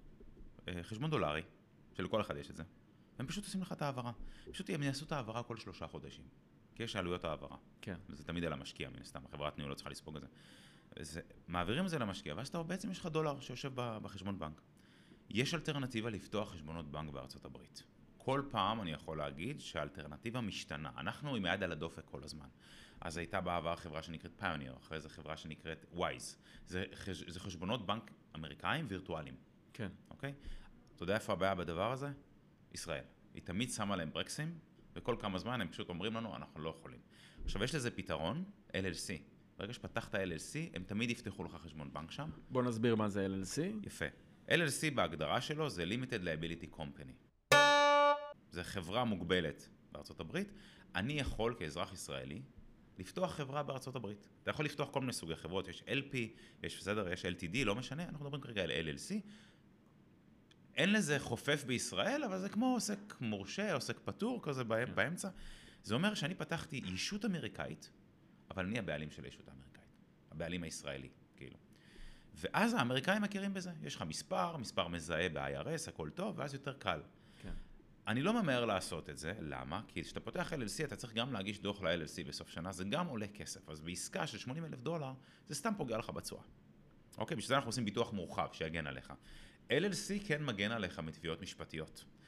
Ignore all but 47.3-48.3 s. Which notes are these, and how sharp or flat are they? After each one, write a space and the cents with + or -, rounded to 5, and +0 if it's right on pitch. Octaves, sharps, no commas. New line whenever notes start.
D4 -25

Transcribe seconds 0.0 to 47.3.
אה, חשבון דולרי, שלכל אחד יש את זה. הם פשוט עושים לך את ההעברה. פשוט הם יעשו את ההעברה כל שלושה חודשים. כי יש עלויות העברה. כן. וזה תמיד על המשקיע, מן הסתם, החברת ניהול לא צריכה לספוג את זה. זה. מעבירים את זה למשקיע, ואז אתה, בעצם יש לך דולר שיושב בחשבון בנק. יש אלטרנטיבה לפתוח חשבונות בנק בארצות הברית. כל פעם אני יכול להגיד שהאלטרנטיבה משתנה. אנחנו עם היד על הדופק כל הזמן. אז הייתה בעבר חברה שנקראת פיוניר, אחרי זה חברה שנקראת וויז. זה, חש, זה חשבונות בנק אמריקאים וירטואליים, כן. אוקיי? אתה יודע איפה הבעיה בדבר הזה? ישראל. היא תמיד שמה להם ברקסים, וכל כמה זמן הם פשוט אומרים לנו, אנחנו לא יכולים. עכשיו, יש לזה פתרון, LLC. ברגע שפתחת LLC, הם תמיד יפתחו לך חשבון בנק שם. בוא נסביר מה זה LLC. יפה. LLC בהגדרה שלו זה Limited Liability Company.